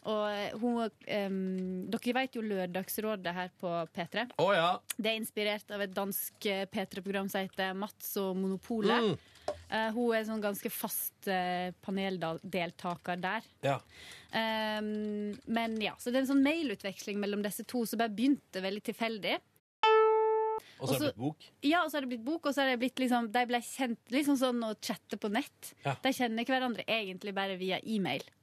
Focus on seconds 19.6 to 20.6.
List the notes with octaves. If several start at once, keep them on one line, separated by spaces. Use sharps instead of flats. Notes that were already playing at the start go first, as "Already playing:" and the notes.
A4